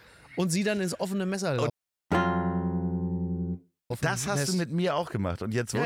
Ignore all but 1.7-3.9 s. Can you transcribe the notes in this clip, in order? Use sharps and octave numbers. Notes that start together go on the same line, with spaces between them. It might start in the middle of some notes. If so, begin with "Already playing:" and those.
F2 F#3 F4